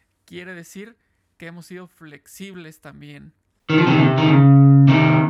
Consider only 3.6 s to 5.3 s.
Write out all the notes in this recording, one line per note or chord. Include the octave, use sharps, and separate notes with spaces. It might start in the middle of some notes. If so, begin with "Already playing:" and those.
D#3
F3
C3 D#3
C3
D#3
C#3
C3 D#3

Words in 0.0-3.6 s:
Quiere decir que hemos sido flexibles también.